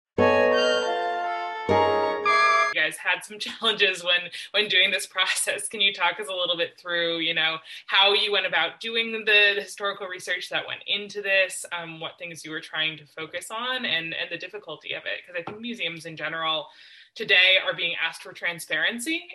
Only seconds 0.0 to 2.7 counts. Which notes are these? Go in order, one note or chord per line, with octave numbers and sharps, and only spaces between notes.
B3 A4 C#5 D#5 G#5 C#6
F6 G6
F4 A5
A4
C#4 D#4 F4 G#4 A#4 A#5 C#6
E5 D6 D#6 G#6 C7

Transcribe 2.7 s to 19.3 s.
guys had some challenges when when doing this process. Can you talk us a little bit through, you know, how you went about doing the, historical research that went into this, um, what things you were trying to focus on, and and the difficulty of it? Because I think museums in general today are being asked for transparency